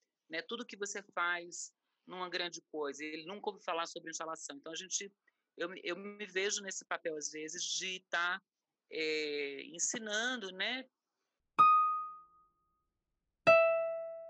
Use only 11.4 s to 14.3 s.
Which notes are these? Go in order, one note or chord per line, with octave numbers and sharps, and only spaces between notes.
D#6
E5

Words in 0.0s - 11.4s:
né, tudo que você faz numa grande coisa. Ele nunca ouviu falar sobre instalação. Então, a gente, eu, eu me vejo nesse papel, às vezes, de estar tá, é, ensinando, né,